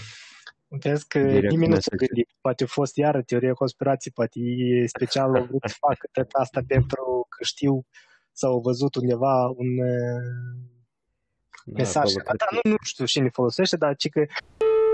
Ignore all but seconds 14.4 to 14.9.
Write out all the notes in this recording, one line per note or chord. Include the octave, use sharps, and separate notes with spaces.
A4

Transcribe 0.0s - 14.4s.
Vezi că Direct nimeni nu s-a message. gândit. Poate a fost iară teoria conspirației, poate ei special au vrut să facă tot asta pentru că știu sau au văzut undeva un uh, Da, mesaj. acolo cred Dar că- nu, nu știu cine folosește, dar ci că